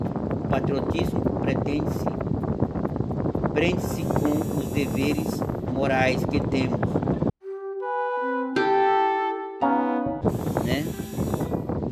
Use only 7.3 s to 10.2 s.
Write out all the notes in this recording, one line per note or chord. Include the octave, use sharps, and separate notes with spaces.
G4
B4 G#5
C4
E4 G4 A4
B3 C#4 D#4 F5 A#5